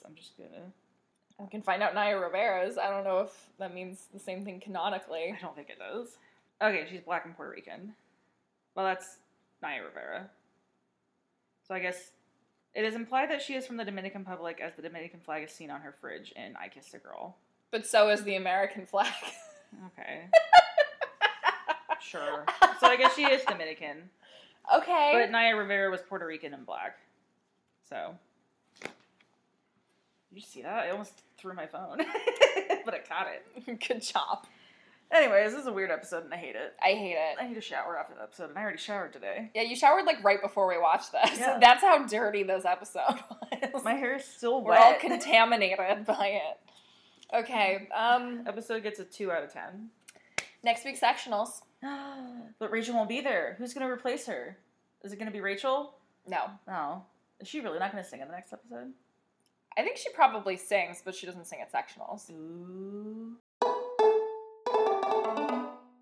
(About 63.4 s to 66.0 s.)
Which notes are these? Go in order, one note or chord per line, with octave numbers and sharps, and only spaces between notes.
B4
A4
B4
A4
G4
G4
A4
A3
D4
B3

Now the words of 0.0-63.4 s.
I'm just gonna. I can find out Naya Rivera's. I don't know if that means the same thing canonically. I don't think it does. Okay, she's black and Puerto Rican. Well, that's Naya Rivera. So I guess it is implied that she is from the Dominican Republic, as the Dominican flag is seen on her fridge in "I Kissed a Girl." But so is the American flag. Okay, sure. So I guess she is Dominican, okay. but Naya Rivera was Puerto Rican and black. So, you see that? I almost threw my phone, but I caught it. Good job. Anyways, this is a weird episode, and I hate it. I hate it. I need a shower after the episode, and I already showered today. Yeah, you showered like right before we watched this. Yeah. That's how dirty this episode was. My hair is still We're wet. all contaminated by it. Okay. Um. Episode gets a two out of ten. Next week's sectionals. but Rachel won't be there. Who's gonna replace her? Is it gonna be Rachel? No, No. Is she really not gonna sing in the next episode? I think she probably sings, but she doesn't sing at sectionals. Ooh.